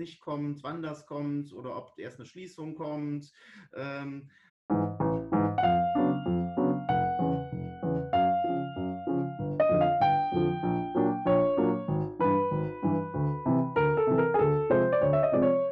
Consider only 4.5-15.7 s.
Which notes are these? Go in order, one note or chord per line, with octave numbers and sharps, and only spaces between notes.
G#2 E3
A1
G#2 E3
F#5
F2 F5
C#3 F#3 B3 D4
F2
C#3 F#3 B3 D4
F1 F#5
E2 C#3
F1
E2 C#3
F#2 F5
C#3 F3
F#2
C#3 F3
G1
D#5
F2 D3 F3
F5
G1 G5
F2 D3 F3
A#1
A#2 F#3 A#3 D4
A#1 C#5
A#2 F#3 A#3 D4
G#1
G2 E3 B4
G#1
G2 E3
D2
C3 E3
D2 A#4
A4
C3 E3
A#4
G#4
D2 A4
C3 F3 G#3 C4 C5
D5
D2 C#5
E5
D#5
C3 F3 G#3 C4 D5
C#5